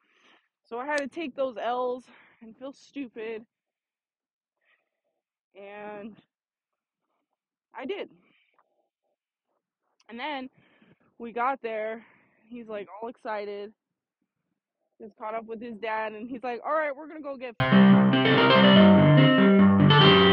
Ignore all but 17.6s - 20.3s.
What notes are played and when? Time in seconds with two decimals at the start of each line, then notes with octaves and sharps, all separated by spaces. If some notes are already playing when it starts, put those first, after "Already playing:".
Already playing: C3 G5
17.72 G3
17.93 C3
18.13 C4
18.25 A4
18.34 C3 A#4
18.50 C5
18.55 G3
18.63 D5
18.76 G2 D#5
18.97 D3
19.17 C4
19.38 G3
19.59 G2
19.80 D3
19.90 A4
20.00 F#2 G4